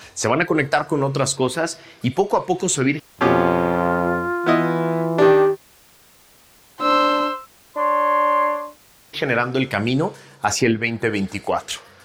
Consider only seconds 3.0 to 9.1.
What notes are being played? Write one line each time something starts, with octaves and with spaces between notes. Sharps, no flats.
F2 B2 C#4 F4 G4
E3 B3 E4 D#5
D#3 D4 G4
D4 C5 E6
D4 C#5 C6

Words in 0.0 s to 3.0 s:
Se van a conectar con otras cosas y poco a poco se va a ir